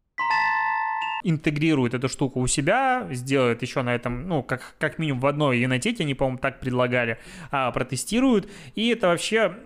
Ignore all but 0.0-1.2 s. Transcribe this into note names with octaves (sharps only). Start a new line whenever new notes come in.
A#5 C6 B6
A5 A6 E7
E7 F7